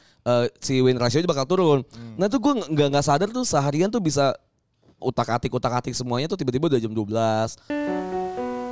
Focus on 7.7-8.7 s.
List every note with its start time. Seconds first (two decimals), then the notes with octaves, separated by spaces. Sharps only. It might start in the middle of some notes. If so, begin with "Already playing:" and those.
Already playing: D4
7.87 F#3
8.12 F#4
8.37 B3